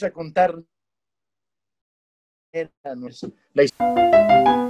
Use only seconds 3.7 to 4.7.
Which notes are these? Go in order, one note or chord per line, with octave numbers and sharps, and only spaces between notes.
B3 F5
F4 F5
G#3 E5
C3 F5
B3 G#5